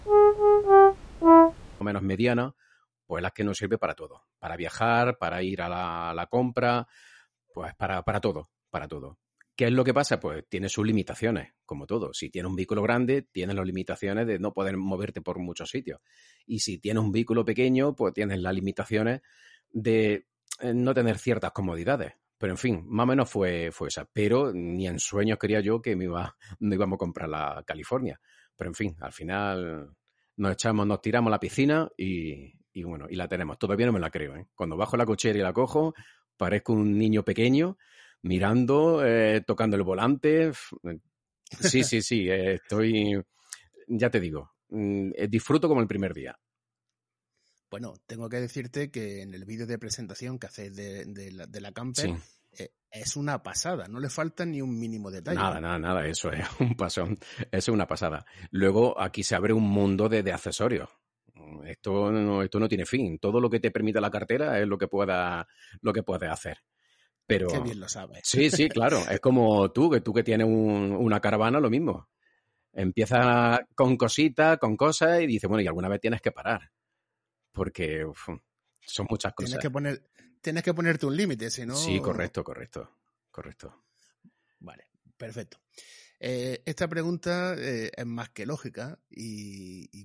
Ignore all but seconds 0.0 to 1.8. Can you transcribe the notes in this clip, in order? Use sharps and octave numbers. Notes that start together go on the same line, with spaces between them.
G#4
G#4
G4
E4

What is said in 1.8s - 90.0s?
o menos mediana, pues la que nos sirve para todo. Para viajar, para ir a la, la compra, pues para, para todo, para todo. ¿Qué es lo que pasa? Pues tiene sus limitaciones, como todo. Si tienes un vehículo grande, tienes las limitaciones de no poder moverte por muchos sitios. Y si tienes un vehículo pequeño, pues tienes las limitaciones de no tener ciertas comodidades. Pero en fin, más o menos fue, fue esa. Pero ni en sueños quería yo que me iba, no íbamos a comprar la California. Pero en fin, al final nos echamos, nos tiramos a la piscina y, bueno, y la tenemos. Todavía no me la creo, ¿eh? Cuando bajo la cochera y la cojo, parezco un niño pequeño mirando, eh, tocando el volante. Sí, sí, sí, eh, estoy, ya te digo, mm, eh, disfruto como el primer día. Bueno, tengo que decirte que en el vídeo de presentación que hacéis de, de la, de la camper Sí. eh, es una pasada, no le falta ni un mínimo detalle. Nada, nada, nada, eso es un pasón, eso es una pasada. Luego aquí se abre un mundo de, de accesorios. Esto no, esto no tiene fin. Todo lo que te permite la cartera es lo que pueda, lo que puedes hacer. Pero Qué bien lo sabes. sí, sí, claro. Es como tú, que tú que tienes un- una caravana, lo mismo. Empieza con cositas, con cosas y dices, bueno, y alguna vez tienes que parar. Porque uf, son muchas cosas. Tienes que, poner, tienes que ponerte un límite, si no... Sí, correcto, correcto, correcto. Vale, perfecto. Eh, esta pregunta eh, es más que lógica y,